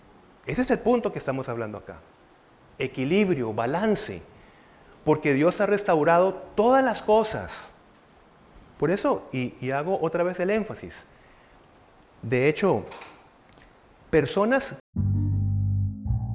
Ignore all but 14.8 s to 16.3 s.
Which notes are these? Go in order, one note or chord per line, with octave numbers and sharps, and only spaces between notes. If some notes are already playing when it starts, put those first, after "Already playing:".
G1 G2 D3 G3 A#3
A#3 D4
G#3 C4
A#1 G#2